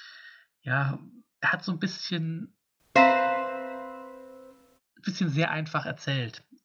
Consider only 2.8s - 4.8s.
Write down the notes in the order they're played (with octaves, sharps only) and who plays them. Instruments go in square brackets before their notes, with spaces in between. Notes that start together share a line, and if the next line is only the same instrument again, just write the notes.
[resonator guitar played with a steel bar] C4 B4 C5 [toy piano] E5 F5 A#5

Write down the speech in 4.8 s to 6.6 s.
bisschen sehr einfach erzählt.